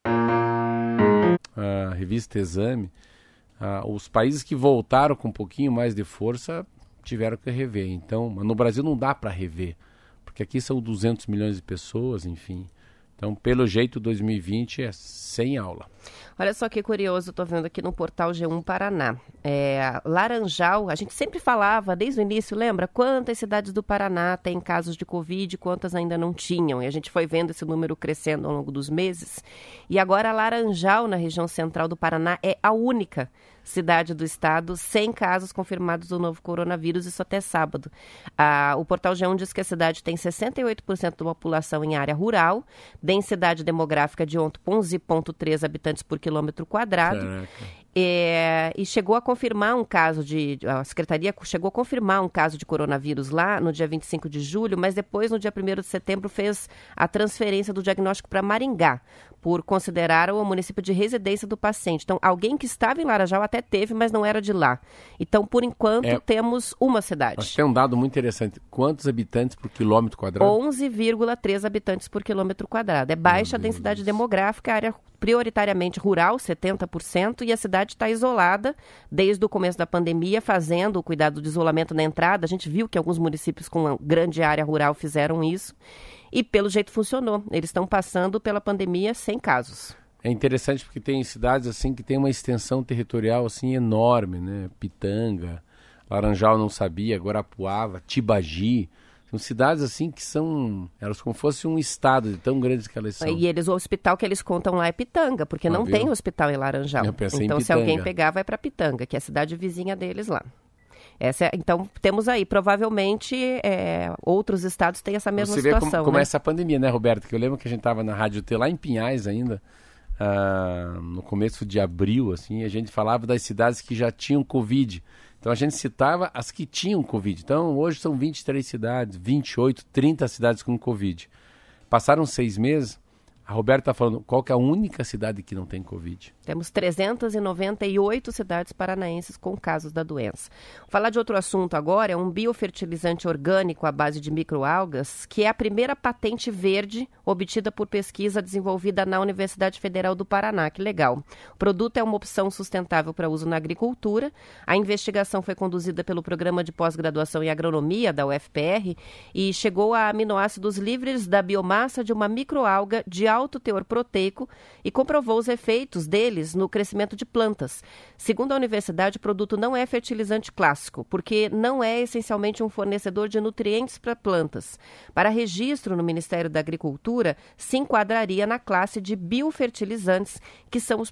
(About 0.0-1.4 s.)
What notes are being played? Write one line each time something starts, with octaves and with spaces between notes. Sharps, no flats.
A#2 A#3
A#2 A#3
G#2 G#3
F3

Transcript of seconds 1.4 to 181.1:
a revista Exame, ah, os países que voltaram com um pouquinho mais de força tiveram que rever. Então, no Brasil não dá para rever, porque aqui são 200 milhões de pessoas, enfim. Então, pelo jeito, 2020 é sem aula. Olha só que curioso, estou vendo aqui no portal G1 Paraná. É, Laranjal, a gente sempre falava desde o início, lembra? Quantas cidades do Paraná têm casos de Covid, quantas ainda não tinham? E a gente foi vendo esse número crescendo ao longo dos meses. E agora Laranjal, na região central do Paraná, é a única cidade do estado sem casos confirmados do novo coronavírus, isso até sábado. Ah, o portal G1 diz que a cidade tem 68% da população em área rural, densidade demográfica de 11,3 habitantes por quilômetro quadrado. É, e chegou a confirmar um caso de. A secretaria chegou a confirmar um caso de coronavírus lá no dia 25 de julho, mas depois, no dia 1 de setembro, fez a transferência do diagnóstico para Maringá, por considerar o município de residência do paciente. Então, alguém que estava em Larajal até teve, mas não era de lá. Então, por enquanto, é, temos uma cidade. Acho que tem um dado muito interessante. Quantos habitantes por quilômetro quadrado? 11,3 habitantes por quilômetro quadrado. É baixa a densidade demográfica, área prioritariamente rural, 70%, e a cidade está isolada desde o começo da pandemia, fazendo o cuidado de isolamento na entrada. A gente viu que alguns municípios com grande área rural fizeram isso e, pelo jeito, funcionou. Eles estão passando pela pandemia sem casos. É interessante porque tem cidades assim que tem uma extensão territorial assim enorme, né? Pitanga, Laranjal não sabia, Guarapuava, Tibagi. São cidades assim que são. Elas como fosse um estado de tão grandes que elas são. E eles, o hospital que eles contam lá é Pitanga, porque ah, não viu? tem hospital em Laranjal. então, se alguém pegar, vai para Pitanga, que é a cidade vizinha deles lá. Essa é, então, temos aí, provavelmente, é, outros estados têm essa mesma Você situação. Você vê como, como né? essa pandemia, né, Roberto? Que eu lembro que a gente estava na Rádio T lá em Pinhais ainda, uh, no começo de abril, assim, a gente falava das cidades que já tinham Covid. Então a gente citava as que tinham Covid. Então hoje são 23 cidades, 28, 30 cidades com Covid. Passaram seis meses, a Roberta está falando, qual que é a única cidade que não tem Covid? Temos 398 cidades paranaenses com casos da doença. Vou falar de outro assunto agora, é um biofertilizante orgânico à base de microalgas, que é a primeira patente verde obtida por pesquisa desenvolvida na Universidade Federal do Paraná. Que legal. O produto é uma opção sustentável para uso na agricultura. A investigação foi conduzida pelo Programa de Pós-Graduação em Agronomia da UFPR e chegou a aminoácidos livres da biomassa de uma microalga de alto teor proteico e comprovou os efeitos deles no crescimento de plantas. Segundo a universidade, o produto não é fertilizante clássico, porque não é essencialmente um fornecedor de nutrientes para plantas. Para registro no Ministério da Agricultura, se enquadraria na classe de biofertilizantes, que são os